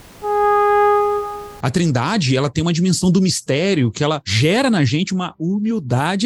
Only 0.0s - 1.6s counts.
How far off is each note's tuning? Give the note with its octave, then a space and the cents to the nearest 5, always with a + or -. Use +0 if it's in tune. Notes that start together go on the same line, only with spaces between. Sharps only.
G#4 -15